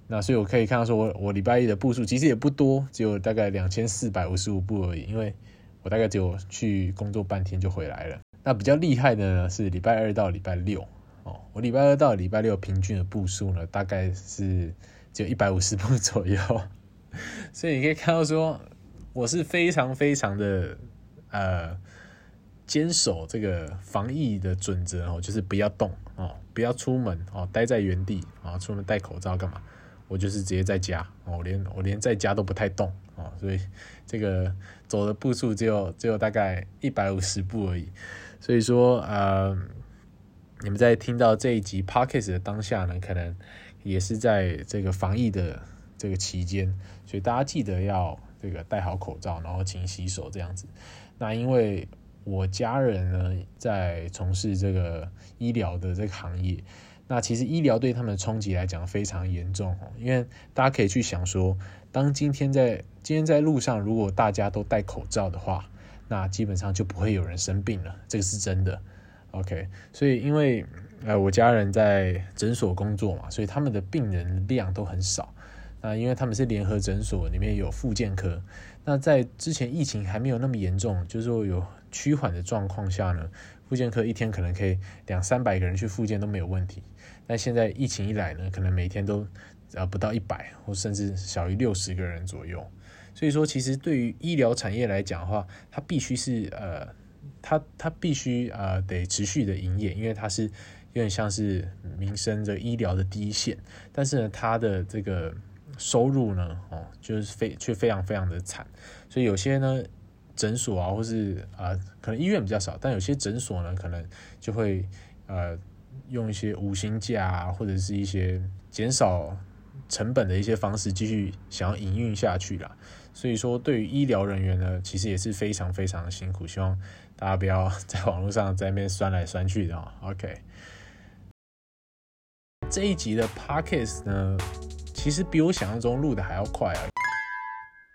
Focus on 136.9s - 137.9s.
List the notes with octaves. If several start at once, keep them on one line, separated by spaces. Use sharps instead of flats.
A5 B5 G6 G#6 C7